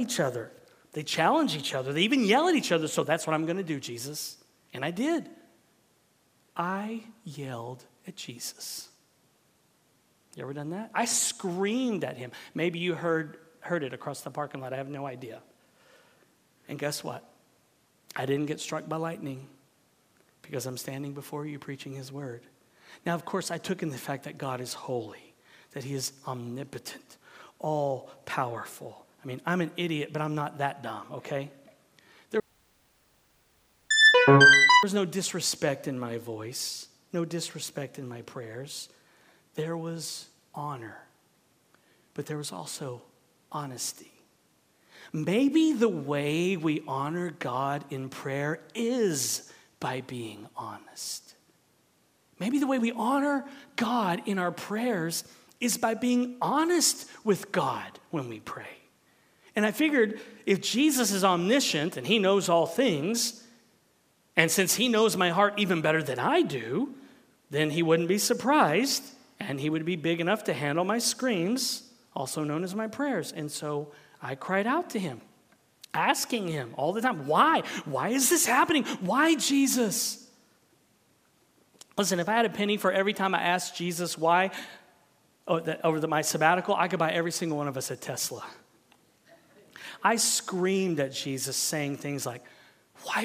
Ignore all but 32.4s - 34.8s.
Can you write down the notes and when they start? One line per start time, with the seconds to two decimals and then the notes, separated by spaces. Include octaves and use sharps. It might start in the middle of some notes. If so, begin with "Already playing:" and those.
33.90 A6
34.14 B4
34.27 C#3
34.41 G6
34.53 B6
34.69 B5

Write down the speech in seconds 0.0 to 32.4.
each other. They challenge each other. They even yell at each other. So that's what I'm going to do, Jesus. And I did. I yelled at Jesus. You ever done that? I screamed at him. Maybe you heard, heard it across the parking lot. I have no idea. And guess what? I didn't get struck by lightning because I'm standing before you preaching his word. Now, of course, I took in the fact that God is holy, that he is omnipotent, all powerful. I mean, I'm an idiot, but I'm not that dumb, okay? There